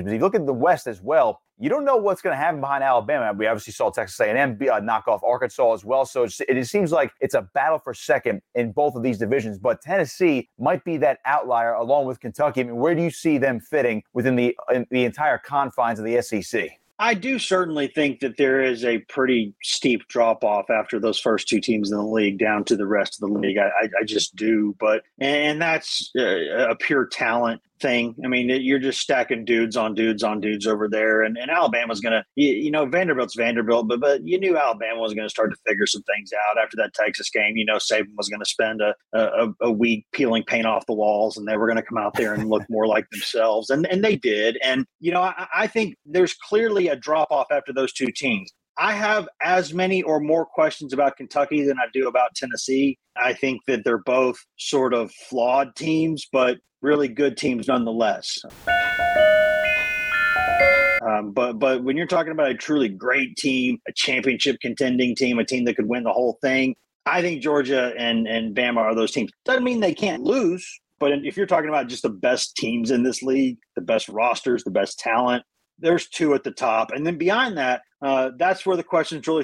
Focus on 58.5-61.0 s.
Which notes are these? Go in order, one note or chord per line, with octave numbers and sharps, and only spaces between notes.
F5 F#6 A6 C#7 F7
F5
D#5 A6 C#7 F#7
A6 C7 D#7 F#7
F6 A6 D#7
F#5
F5
C#5 F6 A6 C7